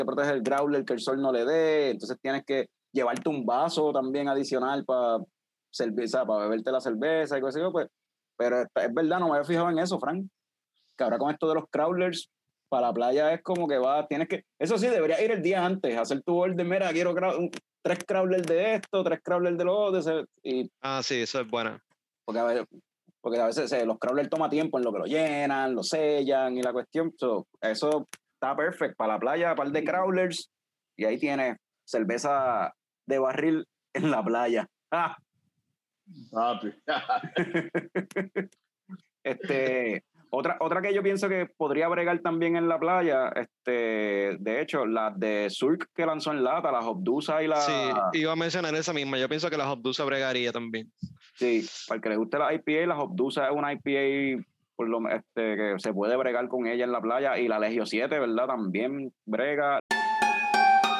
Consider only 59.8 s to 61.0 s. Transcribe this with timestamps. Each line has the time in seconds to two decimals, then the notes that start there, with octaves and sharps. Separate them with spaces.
59.91 A5
60.22 G#5
60.54 G5
60.84 D#6